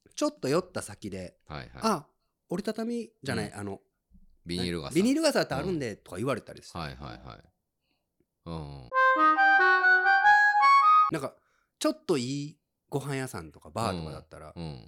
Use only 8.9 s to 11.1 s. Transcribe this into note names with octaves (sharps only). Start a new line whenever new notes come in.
C5
D#4
G5
F#4
F#5
G5
G#5
C#6
D#6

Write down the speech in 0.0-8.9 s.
ちょっと寄った先で、はいはい。あ、折りたたみじゃない、あの、ビニール傘。ビニール傘ってあるんで、とか言われたりして。はいはいはい。うん。